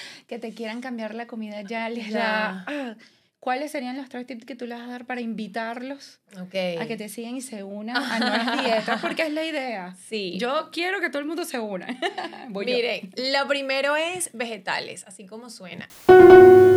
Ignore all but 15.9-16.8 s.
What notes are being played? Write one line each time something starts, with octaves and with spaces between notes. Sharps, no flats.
F#4
F4
F#4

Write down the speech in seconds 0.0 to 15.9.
que te quieran cambiar la comida ya, les da... Ah, ¿Cuáles serían los tres tips que tú les vas a dar para invitarlos a que te sigan y se unan a No es Dieta? Porque es la idea. Sí. Yo quiero que todo el mundo se una. Mire, lo primero es vegetales, así como suena.